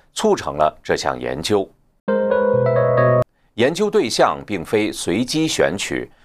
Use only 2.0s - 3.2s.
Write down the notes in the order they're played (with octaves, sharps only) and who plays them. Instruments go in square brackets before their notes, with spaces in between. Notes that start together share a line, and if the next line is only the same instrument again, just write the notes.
[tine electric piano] G#3 A#4 C5
B4 C#5
B2
E5
C#5 D#5
B2 C#5 D#5